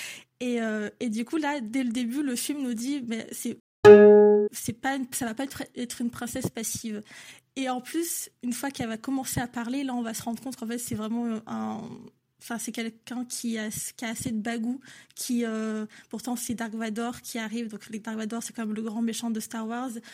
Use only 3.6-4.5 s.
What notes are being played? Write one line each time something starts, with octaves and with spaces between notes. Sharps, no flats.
G#3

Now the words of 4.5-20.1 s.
c'est pas, ça va pas être, une princesse passive. Et en plus, une fois qu'elle va commencer à parler, là, on va se rendre compte qu'en fait, c'est vraiment un, enfin, c'est quelqu'un qui a, qui a assez de bagou, qui, euh, pourtant, c'est Dark Vador qui arrive. Donc, Dark Vador, c'est comme le grand méchant de Star Wars.